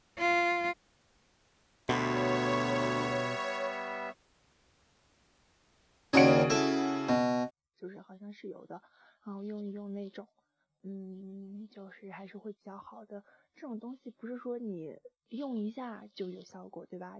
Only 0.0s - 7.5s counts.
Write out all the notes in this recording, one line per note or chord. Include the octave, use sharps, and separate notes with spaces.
F4
D2 B2 G3 B3 C#5 E5
D#2 C#3 D4 F#4 C#5 D7
E4 A4 E5
B2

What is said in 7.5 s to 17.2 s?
就是好像是有的，然后用一用那种，嗯，就是还是会比较好的。这种东西不是说你用一下就有效果，对吧？